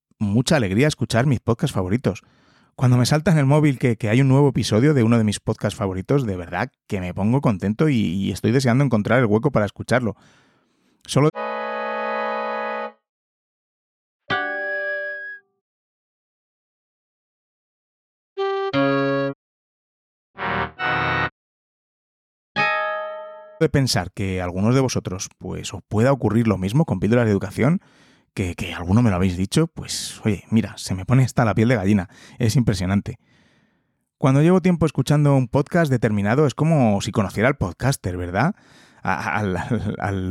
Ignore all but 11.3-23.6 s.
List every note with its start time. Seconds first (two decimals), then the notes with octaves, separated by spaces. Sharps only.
11.35 A3 B4 C#5 D#5 G#5 B5
14.30 G4 D5 F#5 G#6
18.37 G4
18.73 C#3 C#5
20.37 D#2 A#2 F#3 G3
20.79 F2 B2 D#3 F#5 E6 A#6
22.56 A4 D#5 G#5